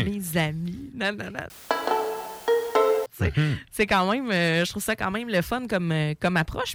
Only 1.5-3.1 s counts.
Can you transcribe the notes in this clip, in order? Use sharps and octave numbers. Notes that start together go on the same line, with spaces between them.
E4
F#3 A4
A#4
A4 C5 E5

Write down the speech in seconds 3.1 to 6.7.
tu sais. Mhm. C'est quand même, euh, je trouve ça quand même le fun comme, euh, comme approche.